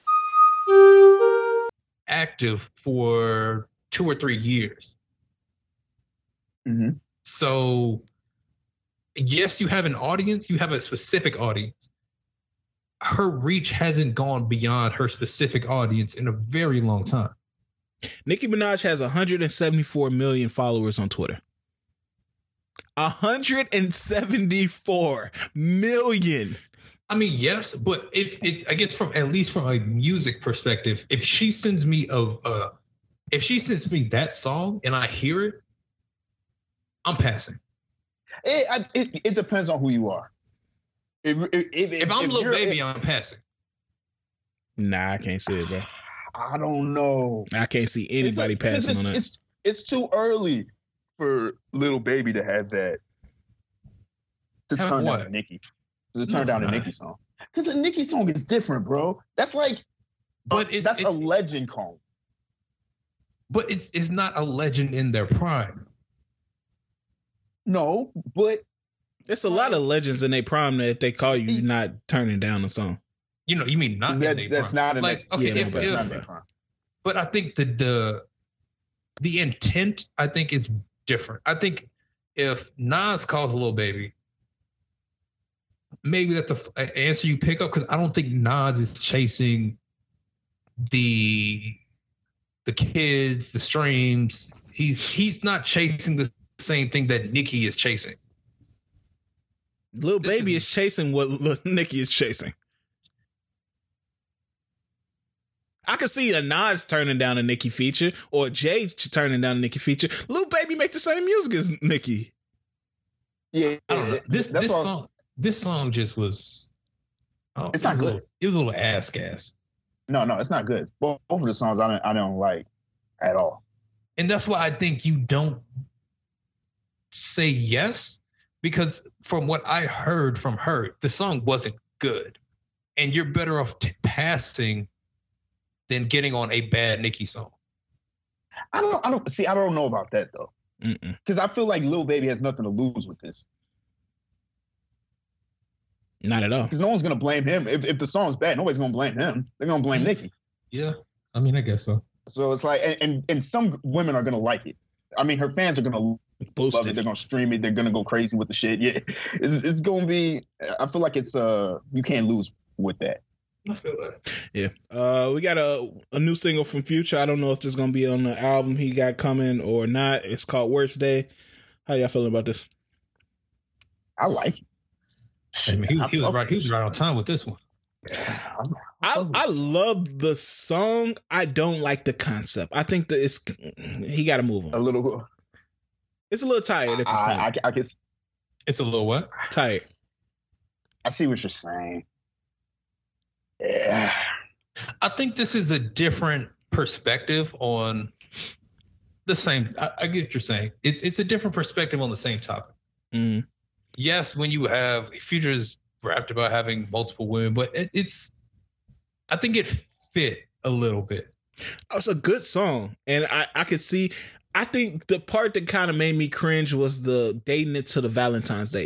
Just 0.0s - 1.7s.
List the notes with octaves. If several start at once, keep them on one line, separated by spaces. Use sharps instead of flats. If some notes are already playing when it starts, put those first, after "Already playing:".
D#6
G4
A#4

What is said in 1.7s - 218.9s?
active for two or three years. Mhm. So, yes, you have an audience, you have a specific audience. Her reach hasn't gone beyond her specific audience in a very long time. Nicki Minaj has 174 million followers on Twitter. 174 million. I mean, yes, but if it, I guess from at least from a music perspective, if she sends me a, uh, if she sends me that song and I hear it, I'm passing. It, I- it, it depends on who you are. If, if, if, If, I'm little you're- baby, I'm passing. Nah, I can't see it, bro. I don't know. I can't see anybody It's- it's- passing on that. It's, it's too early for Lil Baby to have that. To Have turn what? down a Nicki. To No, turn down a it's. Nicki song. Because a Nicki song is different, bro. That's like, But it's, that's it's a legend call. but it's it's not a legend in their prime. No, but It's a lot of legends in their prime that they call you, not turning down the song. You know, you mean not that, in their that's prime. not in like the, okay, Yeah, if, that's if- not in if- prime. but I think the the the intent I think is different. I think if Nas calls a Lil Baby, maybe that's a f- a answer you pick up because I don't think Nas is chasing the the kids, the streams. He's he's not chasing the same thing that Nicki is chasing. Lil Baby is- is chasing what Lil Nicki is chasing. I could see a Nas turning down a Nicki feature or Jay turning down a Nicki feature. Lil Baby make the same music as Nicki. Yeah, I don't know. This that's this all- song this song just was. oh, It's it not was a good. little- It was a little ass gas. No, no, it's not good. Both, both of the songs I don't, I don't like at all. and that's why I think you don't say yes because from what I heard from her, the song wasn't good, and you're better off t- passing than getting on a bad Nicki song. I don't, I don't see. I don't know about that though, because I feel like Lil Baby has nothing to lose with this. Not at all. Because no one's gonna blame him if, if the song's bad. Nobody's gonna blame him. They're gonna blame Nicki. Yeah, I mean, I guess so. So it's like, and, and and some women are gonna like it. I mean, her fans are gonna love it. Boosted. They're gonna stream it. They're gonna go crazy with the shit. Yeah, it's, it's gonna be. I feel like it's uh, you can't lose with that. I feel that. Yeah. Uh, we got a a new single from Future. I don't know if this is gonna be on the album he got coming or not. It's called Worst Day. How y'all feeling about this? I like it. I mean, he, he was right. He was right on time with this one. I, I love the song. I don't like the concept. I think that it's he got to move on a little. It's a little tired at this point. I, I, I guess It's a little what? tired. I see what you're saying. Yeah. I think this is a different perspective on the same. I, I get what you're saying. It, it's a different perspective on the same topic. Mm. yes, when you have Future's rapped about having multiple women, but it, it's I think it fit a little bit. It's a good song, and I I could see. I think the part that kind of made me cringe was the dating it to the Valentine's Day.